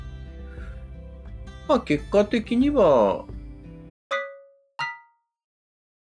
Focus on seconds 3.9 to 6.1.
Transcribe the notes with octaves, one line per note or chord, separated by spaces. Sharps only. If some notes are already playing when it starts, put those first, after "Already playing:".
C#5 D6 D#6 F#6 B6 C7
A#5 D#6 F6 B6